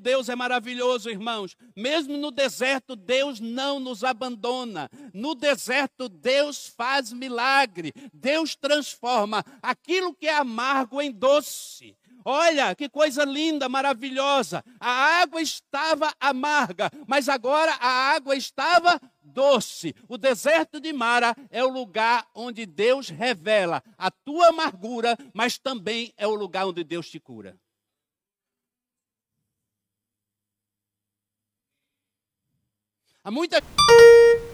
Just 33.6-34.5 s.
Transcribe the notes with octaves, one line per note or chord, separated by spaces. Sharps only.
D6
A#4
A#4